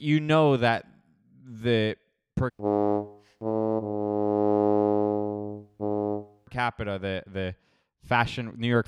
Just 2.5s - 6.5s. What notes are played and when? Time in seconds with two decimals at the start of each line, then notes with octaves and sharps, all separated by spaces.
2.62 G#2
3.42 A2
3.82 G#2
5.80 G#2